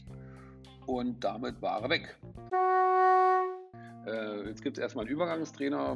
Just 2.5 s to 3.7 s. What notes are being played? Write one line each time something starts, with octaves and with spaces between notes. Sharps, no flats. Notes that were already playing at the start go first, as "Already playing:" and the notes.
F#4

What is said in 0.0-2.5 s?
und damit war er weg.